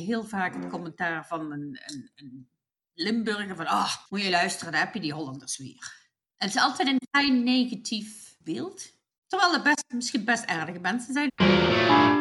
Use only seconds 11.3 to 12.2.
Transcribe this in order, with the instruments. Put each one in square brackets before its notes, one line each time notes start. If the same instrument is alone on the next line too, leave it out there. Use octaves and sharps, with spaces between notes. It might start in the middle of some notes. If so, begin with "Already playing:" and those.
[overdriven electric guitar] E2 A#3 [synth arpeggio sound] E3 G3 G#3 [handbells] F4 F#4 C5
[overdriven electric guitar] A#2 A3 [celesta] C#5
[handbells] D4 G4 [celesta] G#5 B5 G#6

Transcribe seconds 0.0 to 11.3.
heel vaak het commentaar van een, een, een Limburger van, ah, oh, moet je luisteren, daar heb je die Hollanders weer. Het is altijd een vrij negatief beeld. Terwijl er best, misschien best aardige mensen zijn,